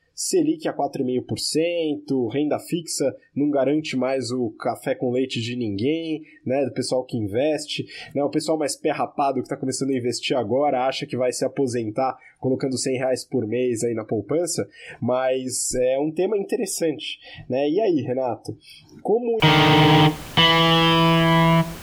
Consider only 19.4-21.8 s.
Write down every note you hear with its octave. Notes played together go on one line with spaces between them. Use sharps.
D3 D#3
E3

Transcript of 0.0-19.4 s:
Selic a 4,5%, renda fixa não garante mais o café com leite de ninguém, né, do pessoal que investe, né, o pessoal mais pé rapado que está começando a investir agora acha que vai se aposentar colocando 100 reais por mês aí na poupança, mas é um tema interessante, né, e aí, Renato, como